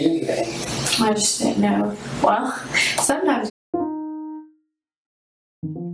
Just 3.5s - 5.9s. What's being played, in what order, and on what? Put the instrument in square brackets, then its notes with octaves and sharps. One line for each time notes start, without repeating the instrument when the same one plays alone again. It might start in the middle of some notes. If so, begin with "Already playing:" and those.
[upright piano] F4
D#4
D#3
F3